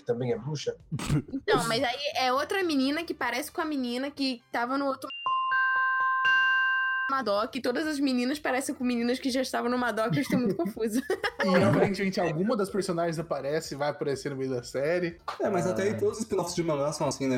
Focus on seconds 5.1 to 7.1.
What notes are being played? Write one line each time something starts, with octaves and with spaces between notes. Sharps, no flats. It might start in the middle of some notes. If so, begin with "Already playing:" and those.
Already playing: F7
C6
G6
C6
C6
G6 F7